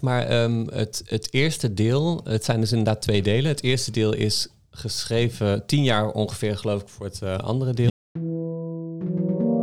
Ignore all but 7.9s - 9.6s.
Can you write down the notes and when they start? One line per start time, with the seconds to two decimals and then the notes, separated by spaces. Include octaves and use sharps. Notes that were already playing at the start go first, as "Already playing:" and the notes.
8.15 E3
9.01 F#3
9.06 E3
9.17 F#3
9.29 G3
9.40 A#3